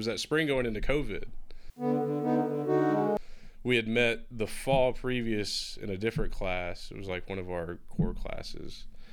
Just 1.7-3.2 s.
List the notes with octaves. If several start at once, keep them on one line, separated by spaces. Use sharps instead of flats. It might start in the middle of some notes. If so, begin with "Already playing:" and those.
D3 B3
D3
D3 B3 D#4
D3
D3 D#4 F#4
G#3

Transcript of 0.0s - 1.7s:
was that spring going into COVID.